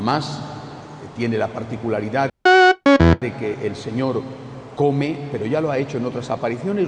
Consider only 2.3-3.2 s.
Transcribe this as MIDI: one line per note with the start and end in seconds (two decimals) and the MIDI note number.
2.45 2.71 66
2.86 2.96 61
3.00 3.13 40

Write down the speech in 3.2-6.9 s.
de que el Señor come, pero ya lo ha hecho en otras apariciones,